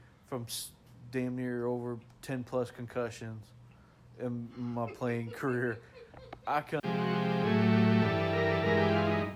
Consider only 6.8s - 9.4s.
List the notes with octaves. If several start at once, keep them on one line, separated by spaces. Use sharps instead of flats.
C3 F3 G#3 G4
F#4
G4
A2 F#3 A3 G#4
G4
G4
G4
G2 E3 G3 A4
A#4
A4
G2 E3 G#3 A#4
G4
F4
D#4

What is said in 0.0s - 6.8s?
from damn near over ten plus concussions in my playing career. I can